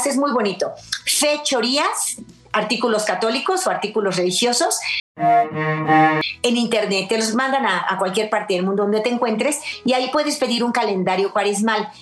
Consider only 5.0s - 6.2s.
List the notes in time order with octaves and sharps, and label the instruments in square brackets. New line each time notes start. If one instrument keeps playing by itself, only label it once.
[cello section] D#3 [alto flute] F5
[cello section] D#3
[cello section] D#3 [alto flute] G5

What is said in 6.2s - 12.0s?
en internet. Te los mandan a, cualquier parte del mundo donde te encuentres y ahí puedes pedir un calendario cuaresmal.